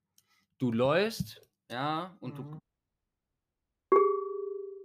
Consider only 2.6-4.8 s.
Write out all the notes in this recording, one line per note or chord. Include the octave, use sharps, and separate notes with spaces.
G4 G#4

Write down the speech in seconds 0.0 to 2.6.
du läufst, ja, und du, Mhm.